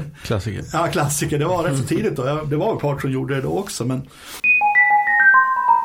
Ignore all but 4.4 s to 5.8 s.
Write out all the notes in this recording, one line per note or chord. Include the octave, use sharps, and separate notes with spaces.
D#7
G#5
B6
G#5
A#6
G6
C6
B5
A#5